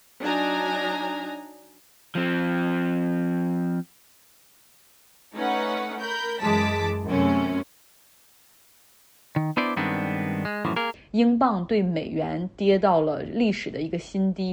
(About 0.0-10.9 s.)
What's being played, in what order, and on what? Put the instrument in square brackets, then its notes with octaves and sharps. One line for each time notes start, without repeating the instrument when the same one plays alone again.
[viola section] F#3 D4 D#4 G#5 A#5
[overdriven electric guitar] F3 C4
[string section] A3 C#4 D#4 B4 F#5
A#4 B5 G6
F#2 E3 G#3 A5 D6 B6
F#2 C3 A3 C#4
[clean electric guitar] D#3
B3 D4 E4 C5 D5
G2 D#3 G#3 B3 C4 D4
G#3
F#2 A2 E3 F3
A#3 G#4 A#4